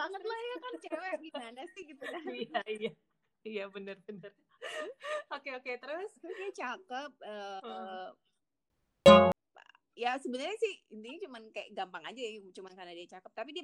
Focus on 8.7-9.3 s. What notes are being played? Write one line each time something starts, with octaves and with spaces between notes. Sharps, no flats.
F#2 F3 G#3 C#5